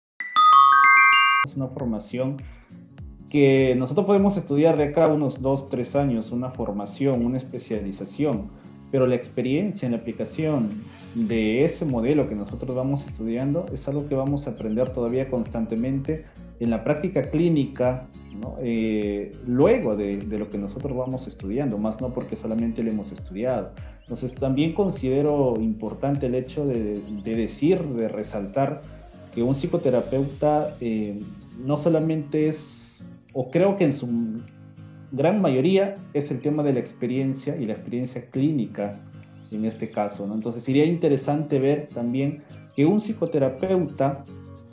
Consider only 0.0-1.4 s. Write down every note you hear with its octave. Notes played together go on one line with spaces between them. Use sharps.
B6
D#6
C#6
G6
C7
D7
F7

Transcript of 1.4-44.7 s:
Es una formación que nosotros podemos estudiar de acá unos dos, tres años, una formación, una especialización, pero la experiencia en la aplicación de ese modelo que nosotros vamos estudiando es algo que vamos a aprender todavía constantemente en la práctica clínica, ¿no? eh, luego de, de, lo que nosotros vamos estudiando, más no porque solamente lo hemos estudiado. Entonces también considero importante el hecho de, de decir, de resaltar que un psicoterapeuta eh, no solamente es, o creo que en su gran mayoría es el tema de la experiencia y la experiencia clínica en este caso. ¿no? Entonces sería interesante ver también que un psicoterapeuta